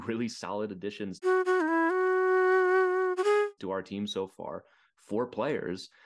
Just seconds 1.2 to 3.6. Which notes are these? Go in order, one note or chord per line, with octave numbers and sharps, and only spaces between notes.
F#4
F#4
D#4
E4
F#4
F#4
G#4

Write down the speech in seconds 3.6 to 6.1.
to our team so far. Four players